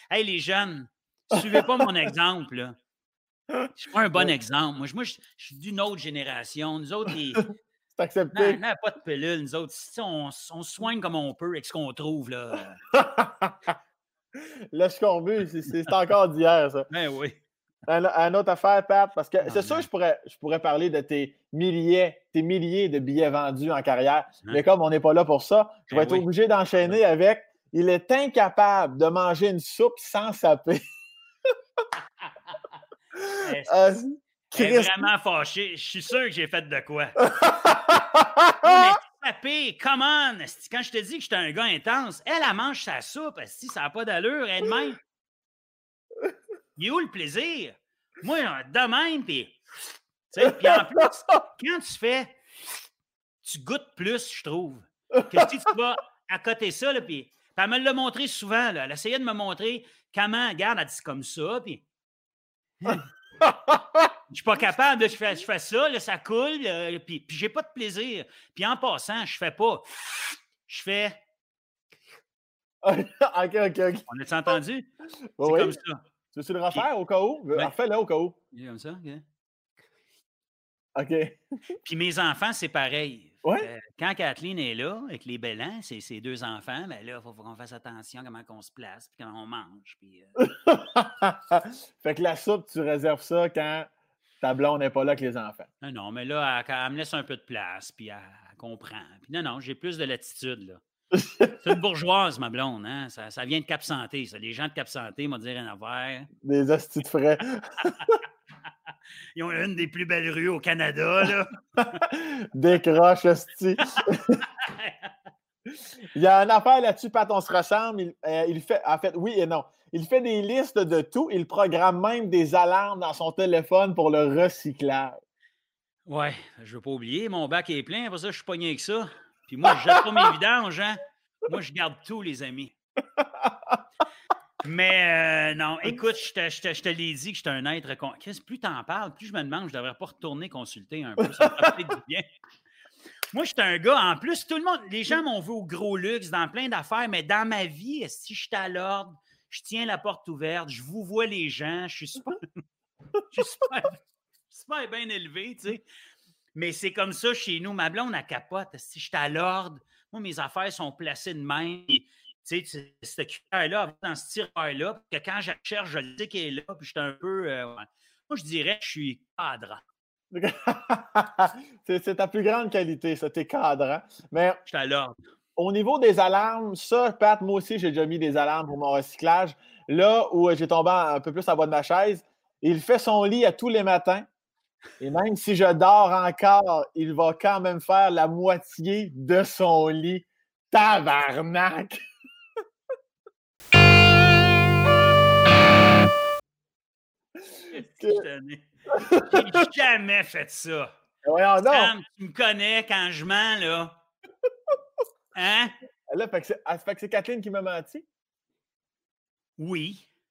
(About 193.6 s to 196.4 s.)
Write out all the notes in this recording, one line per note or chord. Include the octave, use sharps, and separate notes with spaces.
G1 F4
D5
G#2 F3